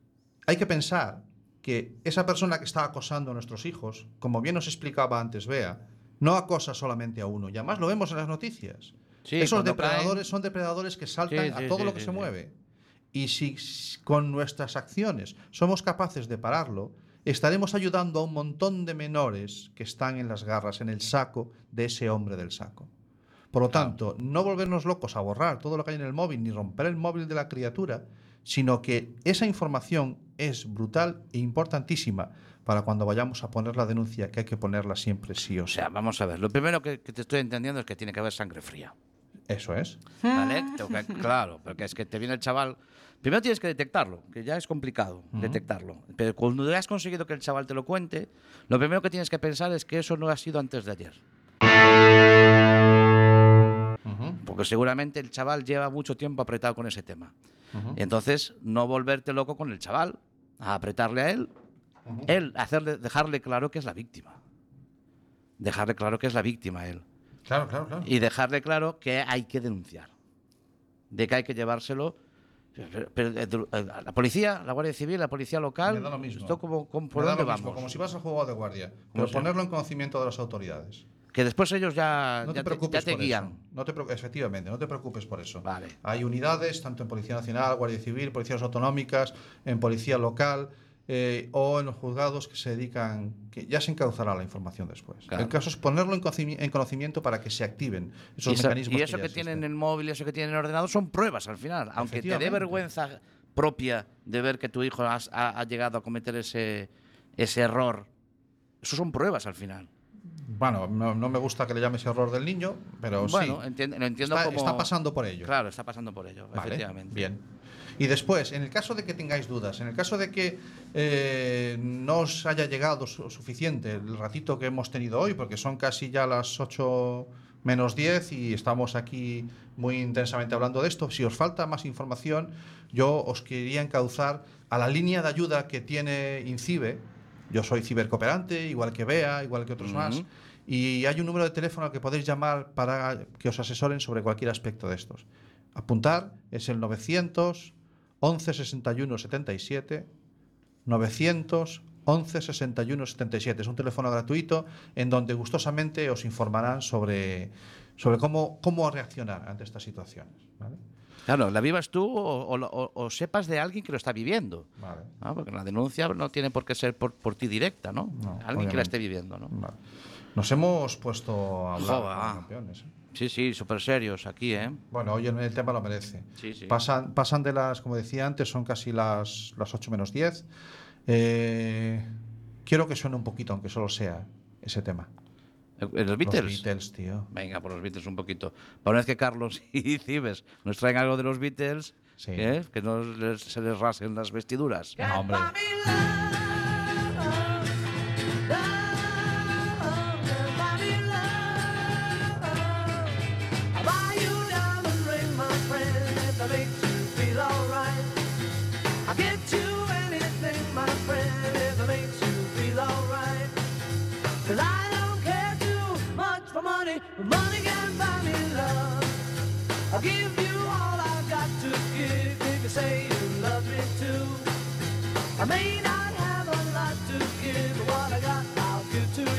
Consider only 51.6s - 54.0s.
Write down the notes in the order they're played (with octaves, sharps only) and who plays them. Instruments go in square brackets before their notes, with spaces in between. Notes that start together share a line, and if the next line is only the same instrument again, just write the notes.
[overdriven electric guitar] A2 A3